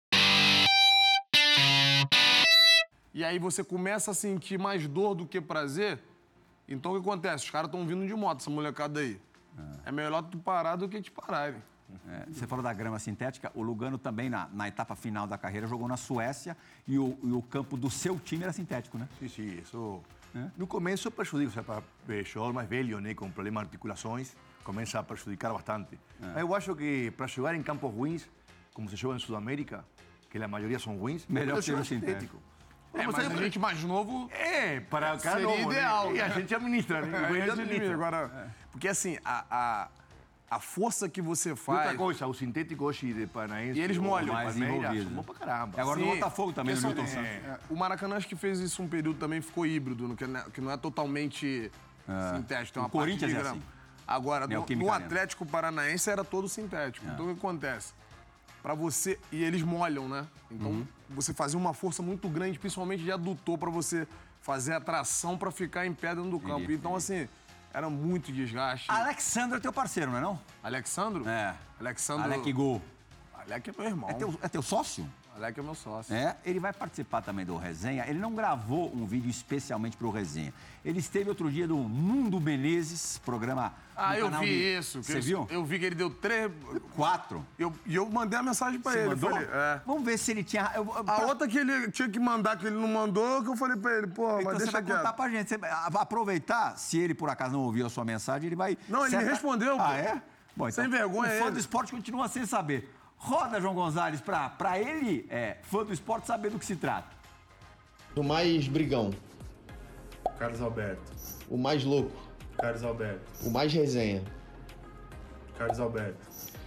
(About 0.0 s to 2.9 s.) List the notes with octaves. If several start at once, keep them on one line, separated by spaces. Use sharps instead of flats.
G2 D3
G5
D4
C#3
B3 D4
E5